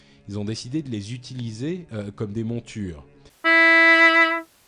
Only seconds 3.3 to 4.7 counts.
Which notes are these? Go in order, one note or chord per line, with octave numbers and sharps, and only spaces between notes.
E4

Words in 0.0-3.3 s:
Ils ont décidé de les utiliser comme des montures.